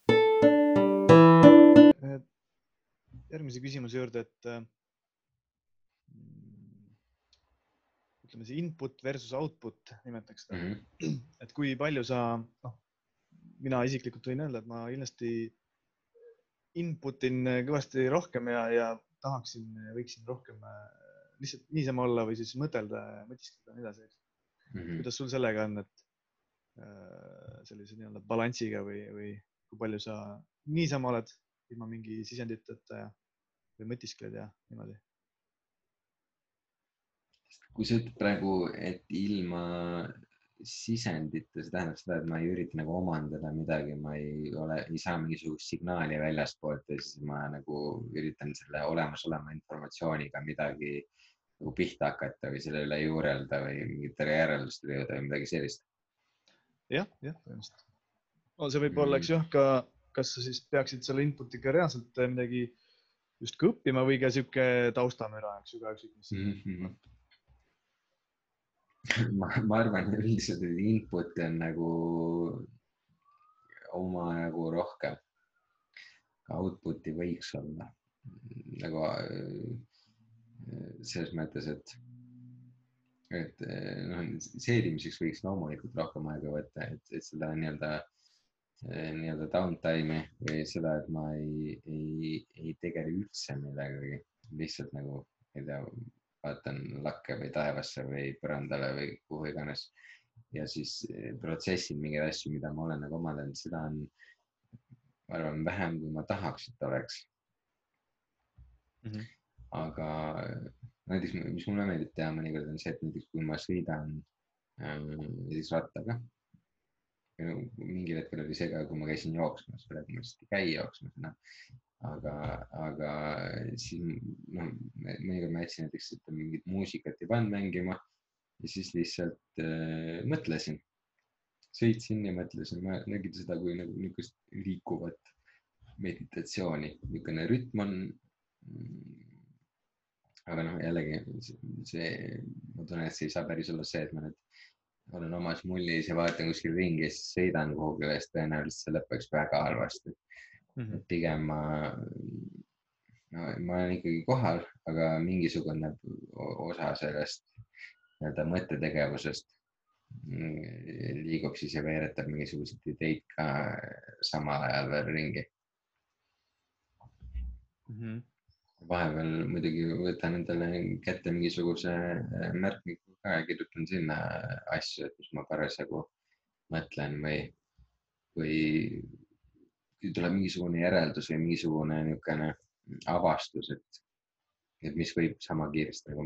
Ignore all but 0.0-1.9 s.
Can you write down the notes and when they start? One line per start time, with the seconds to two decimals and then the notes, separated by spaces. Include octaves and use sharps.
0.09 A4
0.42 D4
0.76 G3
1.09 E3
1.43 D4
1.76 D4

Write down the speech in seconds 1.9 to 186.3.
ühe järgmise küsimuse juurde, et äh, ütleme, see input versus output nimetaks seda mm. -hmm. et kui palju sa, noh, mina isiklikult võin öelda, et ma kindlasti input in kõvasti rohkem ja, ja tahaksin, võiksin rohkem äh, lihtsalt niisama olla või siis mõtelda, mõtiskleda ja nii edasi, eks mm. -hmm. kuidas sul sellega on, et äh, sellise nii-öelda balansiga või, või kui palju sa niisama oled ilma mingi sisenditeta ja, või mõtiskled ja niimoodi? kui sa ütled praegu, et ilma sisendita, see tähendab seda, et ma ei ürita nagu omandada midagi, ma ei ole, ei saa mingisugust signaali väljaspoolt ja siis ma nagu üritan selle olemasoleva informatsiooniga midagi nagu pihta hakata või selle üle juurelda või mingitele järeldustele jõuda või midagi sellist ja,. jah, jah, põhimõtteliselt no see võib-olla, eks ju, ka, kas sa siis peaksid selle input'iga reaalselt midagi justkui õppima või ka sihuke taustamüra, eks ju, ka ükskõik mis mm. -hmm. ma, ma arvan üldiselt, et input'i on nagu omajagu rohkem. Output'i võiks olla nagu äh, selles mõttes, et, et noh, seedimiseks võiks loomulikult rohkem aega võtta, et, et seda nii-öelda Eh, nii-öelda downtime'i või seda, et ma ei, ei, ei tegele üldse millegagi, lihtsalt nagu, ei tea, vaatan lakke või taevasse või põrandale või kuhu iganes. ja siis eh, protsessin mingeid asju, mida ma olen nagu omandanud, seda on, ma arvan, vähem, kui ma tahaks, et oleks mm. -hmm. aga näiteks, mis mulle meeldib teha mõnikord on see, et näiteks kui ma sõidan äh, näiteks rattaga mingil hetkel oli see ka, kui ma käisin jooksmas, praegu ma vist ei käi jooksmas enam. aga, aga siis noh, mõnikord ma jätsin näiteks mingit muusikat ei pannud mängima ja siis lihtsalt äh, mõtlesin sõitsin ja mõtlesin, ma nägin seda kui nagu niisugust liikuvat meditatsiooni, niisugune rütm on. aga noh, jällegi see, ma tunnen, et see ei saa päris olla see, et ma nüüd olen omas mullis ja vaatan kuskil ringi ja siis sõidan kuhugile, siis tõenäoliselt see lõpeks väga halvasti mm. -hmm. pigem ma, no ma olen ikkagi kohal, aga mingisugune osa sellest nii-öelda mõttetegevusest liigub siis ja veeretab mingisuguseid ideid ka samal ajal veel ringi mm. -hmm. Vahepeal muidugi võtan endale kätte mingisuguse äh, märkmiku ka ja kirjutan sinna asju, et mis ma parasjagu mõtlen või, või kui tuleb mingisugune järeldus või mingisugune niisugune avastus, et, et mis võib sama kiiresti nagu